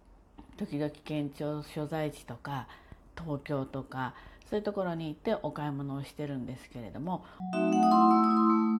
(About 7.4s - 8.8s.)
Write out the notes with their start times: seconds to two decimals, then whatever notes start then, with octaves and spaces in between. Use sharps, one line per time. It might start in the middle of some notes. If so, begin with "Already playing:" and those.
Already playing: F#3
7.53 A3 C4 D#4 F#4 E5
7.72 A3 F#5
7.83 D#6
7.91 E4 C6
8.11 A3 E6
8.24 D#6
8.31 E4
8.37 C6
8.50 A3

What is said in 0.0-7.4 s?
時々県庁所在地とか東京とかそういうところに行ってお買い物をしてるんですけれども